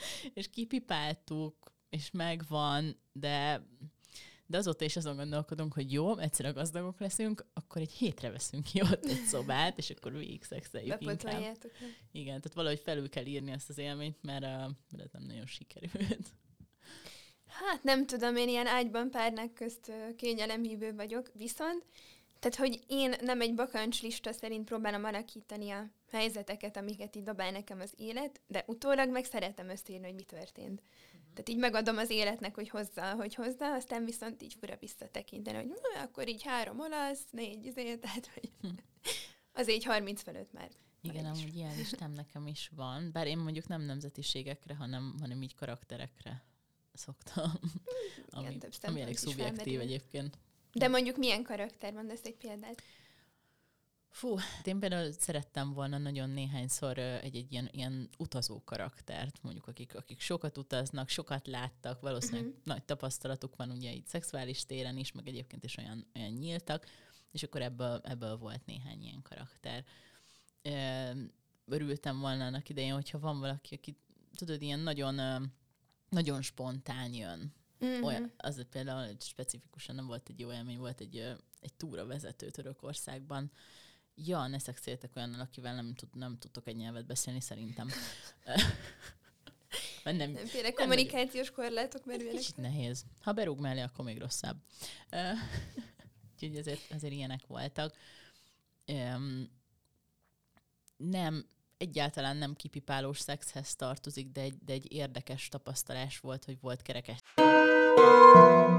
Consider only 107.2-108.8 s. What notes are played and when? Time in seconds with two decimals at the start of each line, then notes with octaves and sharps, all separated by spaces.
107.38 D#4 B4
107.97 B3 A#4 B4 C6
108.35 F3 E5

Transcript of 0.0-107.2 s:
és kipipáltuk, és megvan, de de azóta is azon gondolkodunk, hogy jó, egyszer gazdagok leszünk, akkor egy hétre veszünk ki ott egy szobát, és akkor végig szexeljük inkább. Igen, tehát valahogy felül kell írni ezt az élményt, mert, uh, mert ez nem nagyon sikerült. Hát nem tudom, én ilyen ágyban párnak közt kényelemhívő vagyok, viszont tehát, hogy én nem egy bakancslista szerint próbálom alakítani a helyzeteket, amiket így dobál nekem az élet, de utólag meg szeretem összeírni, hogy mi történt. Uh-huh. Tehát így megadom az életnek, hogy hozza, hogy hozza, aztán viszont így fura visszatekinteni, hogy akkor így három olasz, négy izé, tehát hogy hm. az így 30 fölött már. Igen, amúgy ilyen listám nekem is van, bár én mondjuk nem nemzetiségekre, hanem, hanem így karakterekre szoktam. Igen, ami elég szubjektív egyébként. De mondjuk milyen karakter, mondasz egy példát? Fú, hát én például szerettem volna nagyon néhányszor egy-egy ilyen, ilyen utazó karaktert, mondjuk akik, akik sokat utaznak, sokat láttak, valószínűleg uh-huh. nagy tapasztalatuk van ugye itt szexuális téren is, meg egyébként is olyan, olyan nyíltak, és akkor ebből, ebből volt néhány ilyen karakter. Örültem volna annak idején, hogyha van valaki, aki tudod, ilyen nagyon nagyon spontán jön. Mm-hmm. Olyan, az például egy specifikusan nem volt egy jó élmény, volt egy, egy túra vezető Törökországban. Ja, ne szexéltek olyannal, akivel nem, tud, nem tudtok egy nyelvet beszélni, szerintem. Mert nem, Nemféle kommunikációs nem, korlátok merülnek. Kicsit nehéz. Ha berúg mellé, akkor még rosszabb. Úgyhogy ezért, ezért ilyenek voltak. Um, nem, egyáltalán nem kipipálós szexhez tartozik, de egy, de egy érdekes tapasztalás volt, hogy volt kerekes